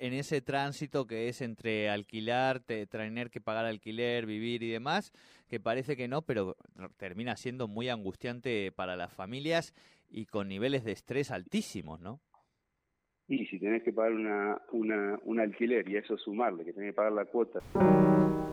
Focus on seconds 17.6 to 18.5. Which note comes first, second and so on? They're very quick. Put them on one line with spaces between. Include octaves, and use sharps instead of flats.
G3 F#3 D#3